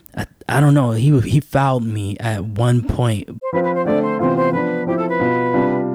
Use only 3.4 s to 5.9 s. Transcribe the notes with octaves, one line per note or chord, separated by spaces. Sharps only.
C5
F3 C4 F4 B4
B4
C5
D3 A3 C4 D5
C5
C3 E3 B3 F4 C5
C5
F3 B3 D4 B4
F3 C4 E4 G4
A4
B4
B2 B3 F4
C3 G3 D4 F4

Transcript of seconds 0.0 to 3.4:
I, I don't know. He he fouled me at one point,